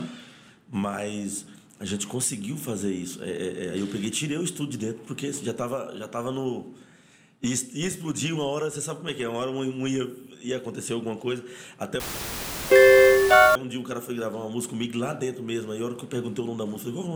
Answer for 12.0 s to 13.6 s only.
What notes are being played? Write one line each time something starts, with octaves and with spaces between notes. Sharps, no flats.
G4 C5 A6
D#5 F#5 C#6 F6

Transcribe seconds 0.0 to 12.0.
Uhum. Mas a gente conseguiu fazer isso. Aí é, é, eu peguei, tirei o estúdio de dentro, porque já estava já tava no. E, explodir uma hora, você sabe como é que é, uma hora um, ia, ia acontecer alguma coisa. Até